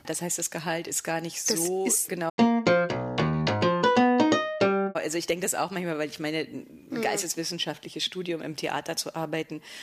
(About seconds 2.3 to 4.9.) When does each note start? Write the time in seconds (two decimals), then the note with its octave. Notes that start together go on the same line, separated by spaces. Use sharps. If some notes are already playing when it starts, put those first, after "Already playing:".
2.39 A#3
2.67 F3
2.90 B1
3.19 D#2
3.48 G#2
3.62 F3
3.84 B4
3.96 B3
4.20 D#4
4.32 D#5
4.61 G3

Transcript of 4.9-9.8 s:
Also ich denke das auch manchmal, weil ich meine, ein geisteswissenschaftliches Studium im Theater zu arbeiten,